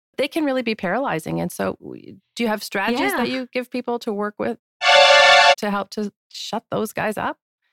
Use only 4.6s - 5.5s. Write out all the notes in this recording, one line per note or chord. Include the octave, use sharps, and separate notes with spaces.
C#5 D5 F5 F#5 A5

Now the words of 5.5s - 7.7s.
to help to shut those guys up?